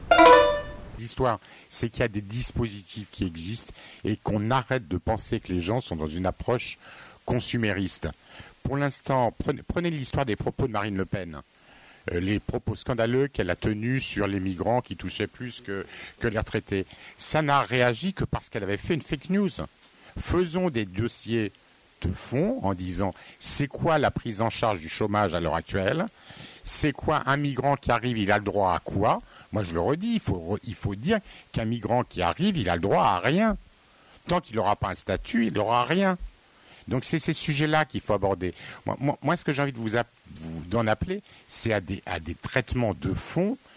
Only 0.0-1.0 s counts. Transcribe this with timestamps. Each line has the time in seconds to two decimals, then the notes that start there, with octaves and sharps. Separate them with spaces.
0.11 F5
0.18 E4
0.25 B4
0.33 D5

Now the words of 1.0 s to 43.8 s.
histoires, c'est qu'il y a des dispositifs qui existent et qu'on arrête de penser que les gens sont dans une approche consumériste. Pour l'instant, prenez l'histoire des propos de Marine Le Pen. Euh, les propos scandaleux qu'elle a tenus sur les migrants qui touchaient plus que, les retraités. Ça n'a réagi que parce qu'elle avait fait une fake news. Faisons des dossiers de fond en disant c'est quoi la prise en charge du chômage à l'heure actuelle? C'est quoi un migrant qui arrive, il a le droit à quoi? Moi je le redis, il faut, il faut dire qu'un migrant qui arrive, il a le droit à rien. Tant qu'il n'aura pas un statut, il n'aura rien. Donc c'est ces sujets-là qu'il faut aborder. Moi, ce que j'ai envie de vous, d'en appeler, c'est à des, traitements de fond